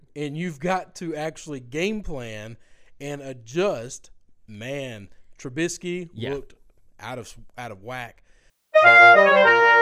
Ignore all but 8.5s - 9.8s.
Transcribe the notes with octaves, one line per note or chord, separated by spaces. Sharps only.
D#5
A#2 F5
A#2
G3 D#5
C#5
G3 C5
A#2 A#4
A#2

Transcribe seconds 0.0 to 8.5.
and you've got to actually game plan and adjust. Man, Trubisky Yeah. looked out of out of whack.